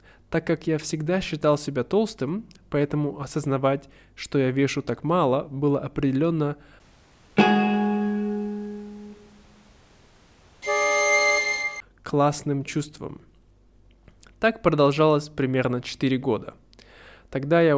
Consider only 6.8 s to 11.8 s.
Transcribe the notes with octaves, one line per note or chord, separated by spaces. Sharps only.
G#3 F#4 G#4
G#4 D5 C7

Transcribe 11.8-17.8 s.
классным чувством. Так продолжалось примерно 4 года. Тогда я